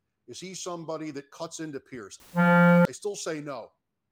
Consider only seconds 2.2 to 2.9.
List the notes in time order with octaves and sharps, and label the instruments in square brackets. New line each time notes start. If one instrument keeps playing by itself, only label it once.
[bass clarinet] F3